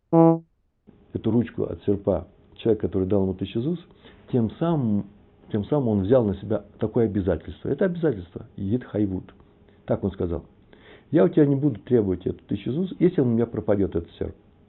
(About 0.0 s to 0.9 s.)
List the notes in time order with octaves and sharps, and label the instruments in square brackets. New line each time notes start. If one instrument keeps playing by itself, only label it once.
[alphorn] E3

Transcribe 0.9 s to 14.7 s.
эту ручку от серпа человек, который дал ему тысячу ЗУС, тем самым, тем самым он взял на себя такое обязательство. Это обязательство. Ид хайвуд. Так он сказал. Я у тебя не буду требовать эту тысячу ЗУС, если у меня пропадет этот серп.